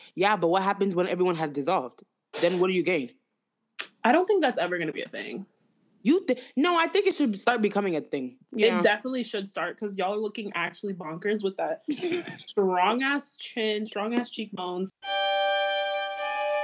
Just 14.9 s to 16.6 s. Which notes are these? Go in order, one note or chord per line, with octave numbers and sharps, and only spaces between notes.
D5 G5
D5 G#5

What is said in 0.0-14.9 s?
Yeah, but what happens when everyone has dissolved? Then what do you gain? I don't think that's ever to be a thing. You th- no, I think it should start becoming a thing. It definitely should start because y'all are looking actually bonkers with that strong ass chin, strong ass cheekbones.